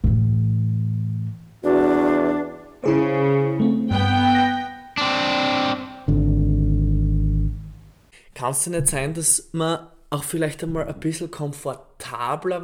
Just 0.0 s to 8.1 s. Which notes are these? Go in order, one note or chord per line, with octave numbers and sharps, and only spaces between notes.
A2 E3
E2 D4 F#4
C#3 E4 G#4 C5
A3 C4
G2 B3 G5
A#6
C4 D4
G#1 D3